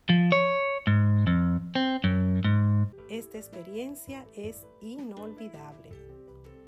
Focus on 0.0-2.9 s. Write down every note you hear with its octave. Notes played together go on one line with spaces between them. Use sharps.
F3
C#5
G#2
F2
C4
F#2
G#2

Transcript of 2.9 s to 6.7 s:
esta experiencia es inolvidable.